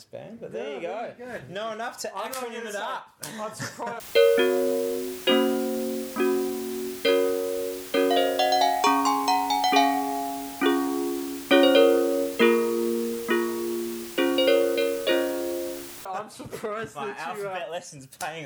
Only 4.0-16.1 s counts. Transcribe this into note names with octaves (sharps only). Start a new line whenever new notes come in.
A#4 C#5
C4 F#4
A#3 C#4 F#4 C5
A#3 C#4 F#4
C#4 F#4 A#4 C#5
C#4 F#4 A#4 C#5
F5
C5 D#5
D#5 F#5
F#5
F5 G#5
C#4 G#4 A#5 C#6
G#5 C6
F#5 A#5
G#5
F#5
C#4 G#4 F5 G#5
C#4 F4 G#4
C#4 F4 G#4 C#5
C5
A#4 C#5
A#3 F4 G#4 A#4
A#3 F4 G#4
C#4 F4 G#4 C5
C5
A#4 C#5
A#4 C#5
C#4 F4 G#4 C5 D#5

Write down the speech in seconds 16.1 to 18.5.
I'm surprised My that you. alphabet Uh, lessons paying